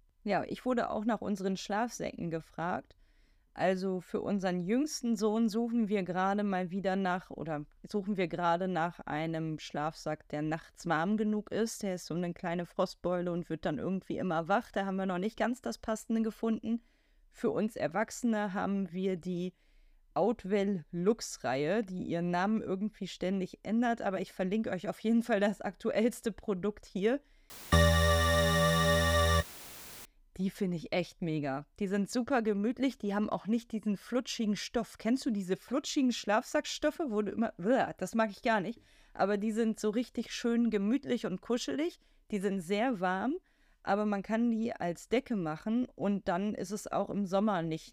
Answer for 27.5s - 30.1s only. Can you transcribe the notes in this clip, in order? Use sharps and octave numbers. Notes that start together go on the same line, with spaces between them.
E2 D5 A#6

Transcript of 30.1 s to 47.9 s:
Die finde ich echt mega. Die sind super gemütlich, die haben auch nicht diesen flutschigen Stoff. Kennst du diese flutschigen Schlafsackstoffe, wo du immer. Das mag ich gar nicht. Aber die sind so richtig schön gemütlich und kuschelig. Die sind sehr warm, aber man kann die als Decke machen und dann ist es auch im Sommer nicht